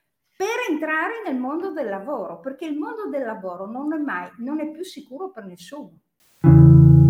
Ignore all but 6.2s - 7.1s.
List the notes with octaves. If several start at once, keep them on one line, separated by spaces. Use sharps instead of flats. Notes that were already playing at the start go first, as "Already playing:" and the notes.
E2 C#3 E3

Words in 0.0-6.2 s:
per entrare nel mondo del lavoro, perché il mondo del lavoro non è mai, non è più sicuro per nessuno.